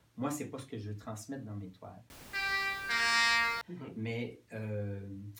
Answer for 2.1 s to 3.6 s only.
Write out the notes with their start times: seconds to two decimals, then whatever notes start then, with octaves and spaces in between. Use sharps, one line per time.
2.34 G4
2.89 A#3